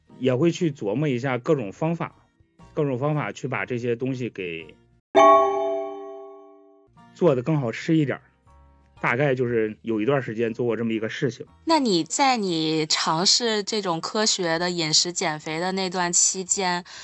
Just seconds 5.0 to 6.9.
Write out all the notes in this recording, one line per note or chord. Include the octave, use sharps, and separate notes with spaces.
D4 G4 E5 G5 G#5 C#6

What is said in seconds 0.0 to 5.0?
也会去琢磨一下各种方法，各种方法去把这些东西给。